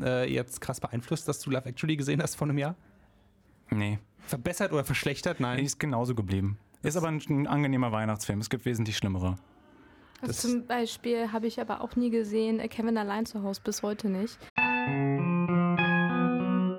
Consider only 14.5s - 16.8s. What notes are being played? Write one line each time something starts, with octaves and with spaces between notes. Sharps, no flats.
B3 A5
C#3
F3
F3
F3 G#5
B3
F#3